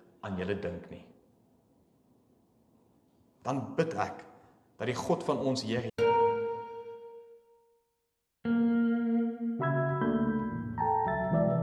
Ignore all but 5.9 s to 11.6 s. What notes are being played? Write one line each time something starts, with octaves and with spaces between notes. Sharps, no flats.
A#4
A#3
C#3 F#4 E5 B5 E6 G#6
C2 A3 A#3 D4 B5 G6
E2 A2
A4 G5 A5 A#5
C#2 F#3 E5 A6
C3 E3 G#3 B4 D5 E5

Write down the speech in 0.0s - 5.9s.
aan julle dink nie. Dan bid ek dat die God van ons Here